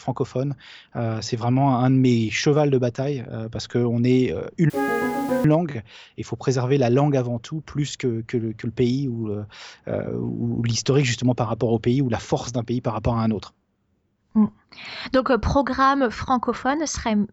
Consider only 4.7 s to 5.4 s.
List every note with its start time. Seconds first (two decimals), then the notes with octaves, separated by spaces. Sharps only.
4.73 C#4 G#4
4.88 A#3
5.02 B3
5.15 C#4
5.28 B3 C5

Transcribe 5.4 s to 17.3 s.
langue. Il faut préserver la langue avant tout, plus que que le, que le pays ou, ou l'historique justement par rapport au pays ou la force d'un pays par rapport à un autre. Mm. Donc, euh, programme francophone serait